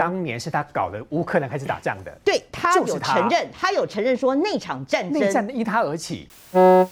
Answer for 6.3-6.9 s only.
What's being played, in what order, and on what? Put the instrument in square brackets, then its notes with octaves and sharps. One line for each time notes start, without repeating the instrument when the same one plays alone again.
[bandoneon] F#3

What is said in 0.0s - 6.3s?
当年是他搞的乌克兰开始打仗的，对他有承认，他有承认说那场战争内战因他而起。